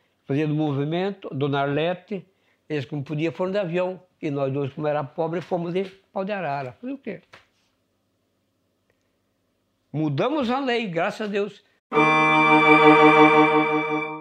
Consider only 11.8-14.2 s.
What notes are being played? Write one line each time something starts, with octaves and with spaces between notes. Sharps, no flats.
D#3 D6